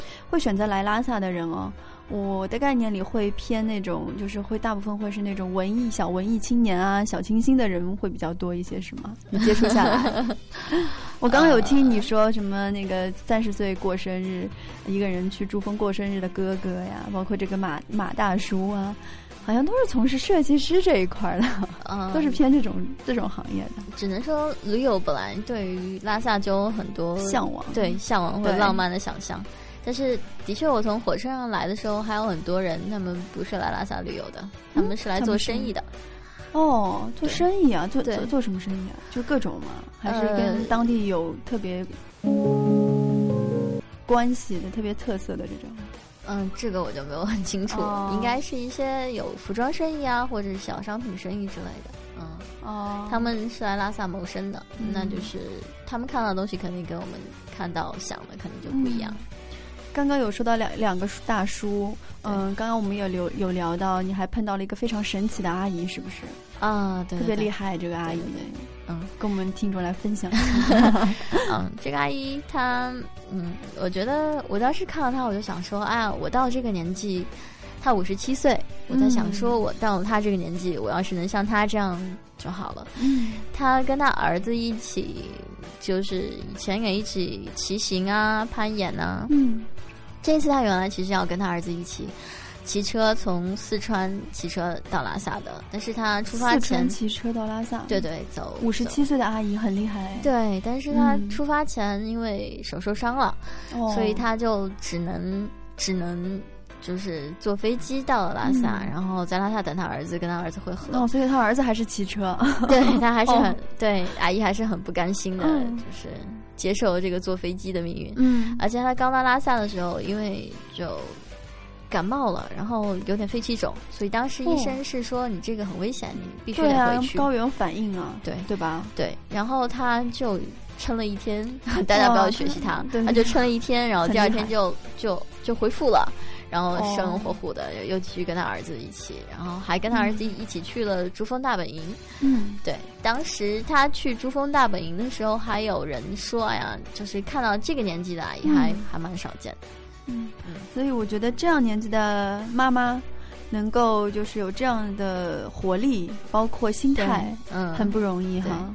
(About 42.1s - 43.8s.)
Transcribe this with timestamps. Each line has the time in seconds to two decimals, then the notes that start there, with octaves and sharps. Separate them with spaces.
42.24 G#3 C#4
42.44 C#3 G#4
42.66 G#3 C#4
42.88 C#3
43.09 G#3 C#4
43.30 A#2 C5
43.51 G#3 C#4 A#4